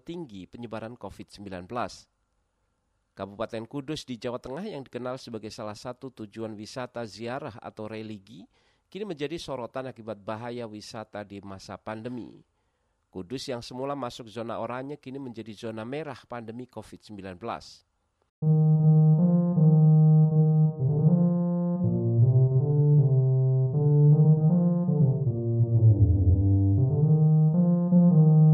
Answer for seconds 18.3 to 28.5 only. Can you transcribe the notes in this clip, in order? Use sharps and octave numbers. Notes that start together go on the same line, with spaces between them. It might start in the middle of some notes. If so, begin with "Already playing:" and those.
D#3
D#3
F3
D#3
D#3
C3
D3
D#3
F3
A#2
C3
C3
D3
C3
D3
D#3
D#3
D#3
F3
D3
C3
A#2
A#2
A2
G2
F2
G2
F2
G2
C3
D3
D#3
F3
F3
D#3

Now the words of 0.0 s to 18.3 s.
tinggi penyebaran COVID-19. Kabupaten Kudus di Jawa Tengah yang dikenal sebagai salah satu tujuan wisata ziarah atau religi, kini menjadi sorotan akibat bahaya wisata di masa pandemi. Kudus yang semula masuk zona oranye kini menjadi zona merah pandemi COVID-19.